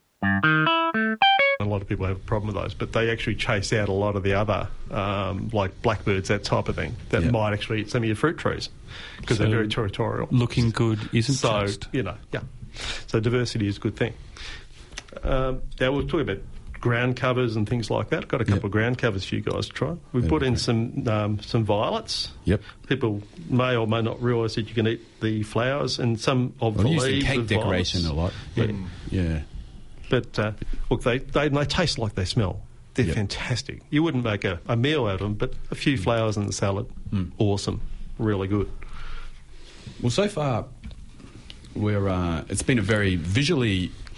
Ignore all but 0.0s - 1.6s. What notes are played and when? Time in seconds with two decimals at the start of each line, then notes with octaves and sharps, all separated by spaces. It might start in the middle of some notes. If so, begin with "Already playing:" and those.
0.23 G2
0.44 D#3
0.66 E4
0.94 A3
1.22 G5
1.39 C#5